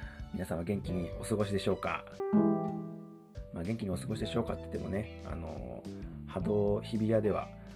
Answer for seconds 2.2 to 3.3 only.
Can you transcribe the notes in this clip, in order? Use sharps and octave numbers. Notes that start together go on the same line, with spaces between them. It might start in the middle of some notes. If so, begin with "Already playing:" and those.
Already playing: G4
E3 G#3